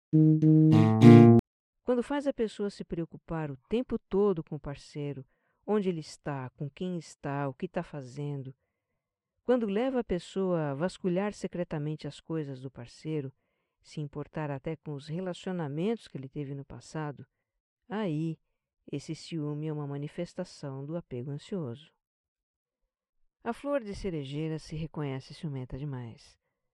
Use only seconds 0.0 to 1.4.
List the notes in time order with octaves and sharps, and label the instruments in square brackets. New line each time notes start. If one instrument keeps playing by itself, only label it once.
[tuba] D#3
D#3
[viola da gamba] A2
[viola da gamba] A#2 [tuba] D3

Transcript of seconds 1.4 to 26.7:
quando faz a pessoa se preocupar o tempo todo com o parceiro, onde ele está, com quem está, o que está fazendo, quando leva a pessoa a vasculhar secretamente as coisas do parceiro, se importar até com os relacionamentos que ele teve no passado, aí esse ciúme é uma manifestação do apego ansioso. A flor de cerejeira se reconhece ciumenta demais.